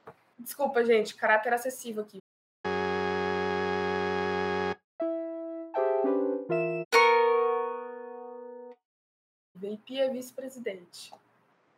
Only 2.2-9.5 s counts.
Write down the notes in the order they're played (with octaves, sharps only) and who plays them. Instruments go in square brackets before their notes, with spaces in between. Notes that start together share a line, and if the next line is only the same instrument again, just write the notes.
[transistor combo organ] F#2 G#4
[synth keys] E4 E5
G4 G#4 C5 E5 G5 A5
C#4 D4 G4 B4 C5
E3 F4 A#4 E5 E7
[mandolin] B3 A#4 C#6